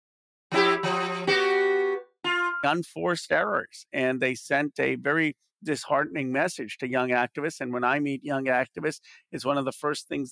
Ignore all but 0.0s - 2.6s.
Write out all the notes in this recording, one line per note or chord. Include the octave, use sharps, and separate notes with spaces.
F3 E4 G4
F3
B3 F#4 G4
F4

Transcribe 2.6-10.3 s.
unforced errors. And they sent a very disheartening message to young activists. And when I meet young activists, it's one of the first things